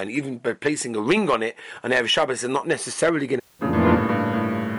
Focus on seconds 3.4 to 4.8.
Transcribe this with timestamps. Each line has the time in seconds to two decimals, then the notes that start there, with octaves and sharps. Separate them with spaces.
3.61 F2 A2 C#3 E3 A#3 D4 F4
3.73 A2
3.85 G2 A#2
3.97 A2
4.09 G2
4.33 A2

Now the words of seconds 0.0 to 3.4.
and even by placing a ring on it on Erev Shabbos is not necessarily going